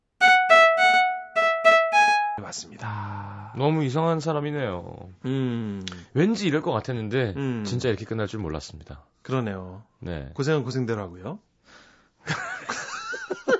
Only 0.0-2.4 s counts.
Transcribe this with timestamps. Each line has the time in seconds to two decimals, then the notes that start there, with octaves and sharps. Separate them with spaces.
0.21 F#5
0.50 E5
0.78 F#5
1.36 E5
1.65 E5
1.93 G#5